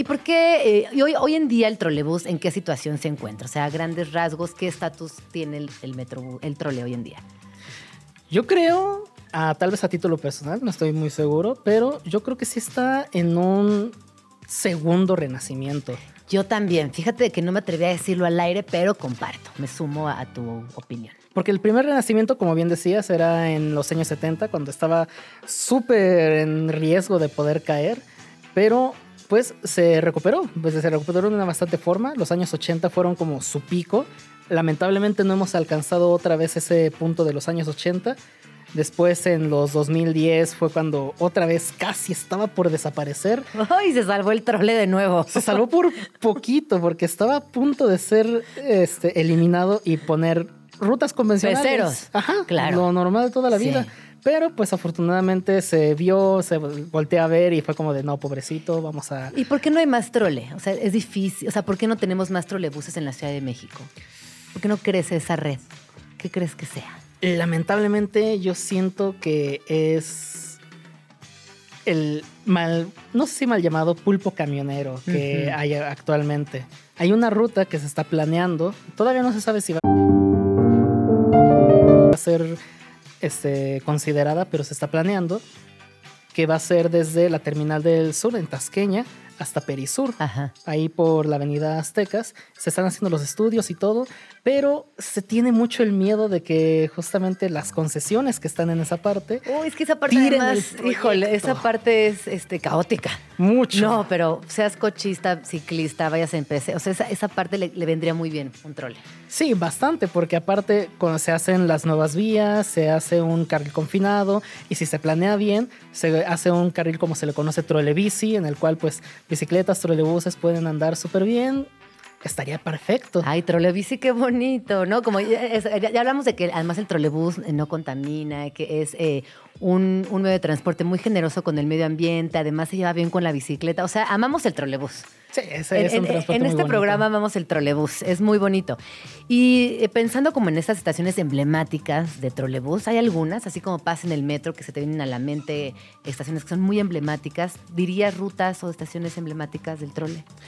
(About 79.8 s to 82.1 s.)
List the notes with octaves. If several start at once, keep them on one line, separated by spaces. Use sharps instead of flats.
G2 G5
G2
G2
A#2
A#2
A3
D2 F5
D5
C3
D#5
D2
D5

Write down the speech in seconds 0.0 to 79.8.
y por qué eh, y hoy, hoy en día el trolebús en qué situación se encuentra? O sea, a grandes rasgos, ¿qué estatus tiene el, el metro, el trole hoy en día? Yo creo, ah, tal vez a título personal, no estoy muy seguro, pero yo creo que sí está en un segundo renacimiento. Yo también. Fíjate que no me atreví a decirlo al aire, pero comparto. Me sumo a, a tu opinión. Porque el primer renacimiento, como bien decías, era en los años 70, cuando estaba súper en riesgo de poder caer, pero pues se recuperó, pues se recuperó de una bastante forma. Los años 80 fueron como su pico. Lamentablemente no hemos alcanzado otra vez ese punto de los años 80. Después en los 2010 fue cuando otra vez casi estaba por desaparecer. ¡Ay! Se salvó el trole de nuevo. Se salvó por poquito porque estaba a punto de ser este, eliminado y poner rutas convencionales. Peceros. Ajá, Claro. Lo normal de toda la Sí. vida. Pero pues afortunadamente se vio, se volteó a ver y fue como de no, pobrecito, vamos a... ¿Y por qué no hay más trole? O sea, es difícil. O sea, ¿por qué no tenemos más trolebuses en la Ciudad de México? ¿Por qué no crece esa red? ¿Qué crees que sea? Lamentablemente yo siento que es el mal, no sé si mal llamado pulpo camionero que Ujú. hay actualmente. Hay una ruta que se está planeando, todavía no se sabe si va